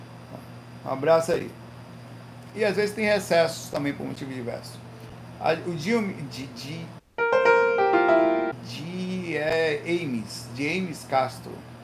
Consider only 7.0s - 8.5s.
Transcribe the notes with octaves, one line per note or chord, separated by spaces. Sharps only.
A#4
C5
A#4
G4
F4
E4